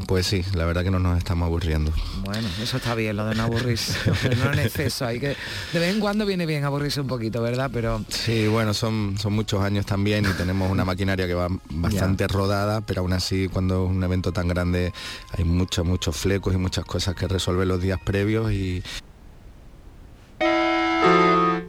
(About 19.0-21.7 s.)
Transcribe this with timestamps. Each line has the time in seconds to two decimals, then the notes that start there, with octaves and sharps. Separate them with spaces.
20.41 E4 D#5 E5 F#5
21.02 F3 F#4 A4 D#6